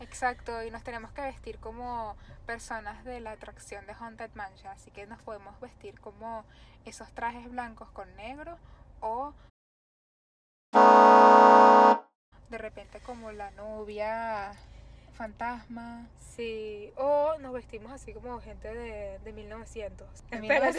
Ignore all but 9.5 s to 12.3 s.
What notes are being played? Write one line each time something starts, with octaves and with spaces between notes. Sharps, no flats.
A3 B3 C#4 D#4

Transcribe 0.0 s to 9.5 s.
Exacto, y nos tenemos que vestir como personas de la atracción de Haunted Mansion, así que nos podemos vestir como esos trajes blancos con negro o